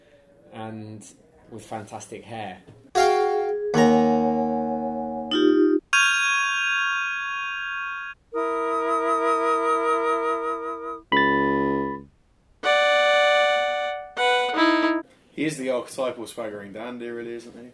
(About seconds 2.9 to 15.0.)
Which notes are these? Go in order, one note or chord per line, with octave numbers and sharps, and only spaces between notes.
F#4 G#4 F5 G5
D#2 C#5 F#5 G#5 A#5
D#4 F4 G4
C#6 F6 G6 G#6 D#7 F7
E4 A#4 D#6
C#2 B5 A6
D5 F#5
B4 F#5
D#4 E4